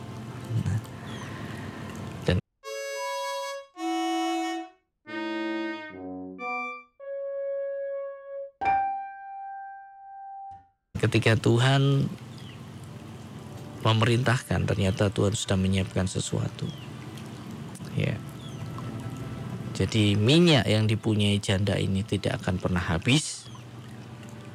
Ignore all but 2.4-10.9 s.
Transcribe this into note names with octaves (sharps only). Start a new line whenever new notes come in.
A4 C#5
B5
E4 F#4
A2 D#4
F#2
B3 D6
C#5
G5 D7